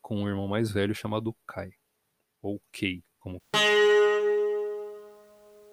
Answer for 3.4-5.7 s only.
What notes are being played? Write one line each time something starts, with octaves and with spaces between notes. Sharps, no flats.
G#3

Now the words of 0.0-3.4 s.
com um irmão mais velho chamado Kai. ou Kay, como